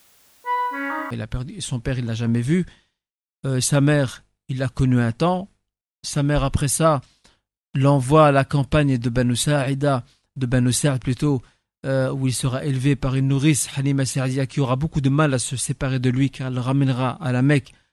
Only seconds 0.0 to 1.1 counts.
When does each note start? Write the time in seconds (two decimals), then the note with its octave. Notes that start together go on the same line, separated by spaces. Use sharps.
0.46 B4
0.73 C#4
0.91 D#4